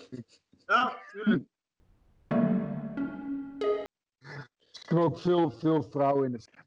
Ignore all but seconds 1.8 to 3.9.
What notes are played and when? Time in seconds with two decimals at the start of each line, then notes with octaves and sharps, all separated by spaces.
2.31 D3 D#3 F#3 G3 A3 A#3
2.97 C#4
3.61 G#4 D#5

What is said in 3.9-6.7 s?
Ik heb ook veel, veel vrouwen in de.